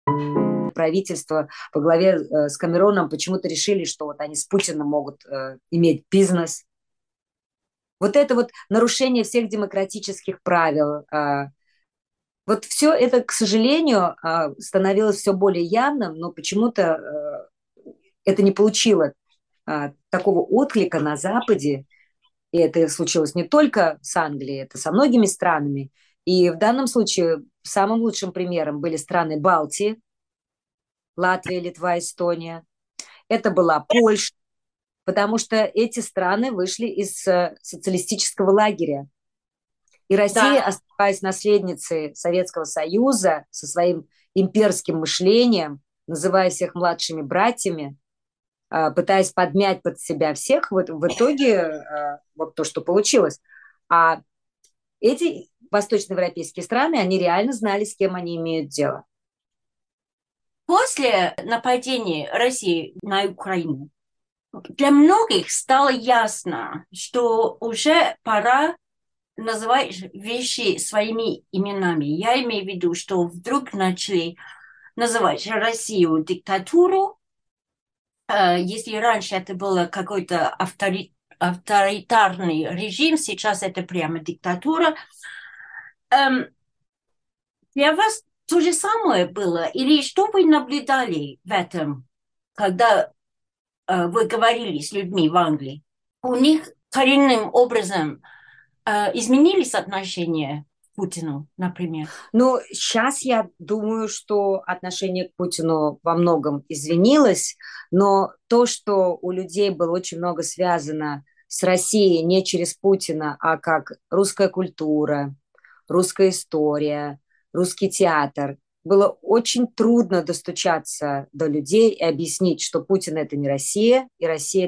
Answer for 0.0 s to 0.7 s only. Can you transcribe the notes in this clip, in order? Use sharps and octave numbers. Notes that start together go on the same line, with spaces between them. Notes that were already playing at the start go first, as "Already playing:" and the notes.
D3 B5
F3 G#3 C4